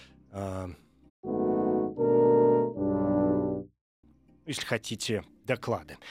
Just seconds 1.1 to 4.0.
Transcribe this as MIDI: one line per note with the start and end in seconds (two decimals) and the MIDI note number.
1.25 1.88 32
1.25 1.88 42
1.25 1.88 57
1.25 1.88 59
1.25 1.88 63
1.25 1.88 66
1.98 2.69 32
1.98 2.69 47
1.98 2.69 57
1.98 2.69 62
1.98 2.69 70
2.75 3.58 35
2.75 3.58 43
2.75 3.58 62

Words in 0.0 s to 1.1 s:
э,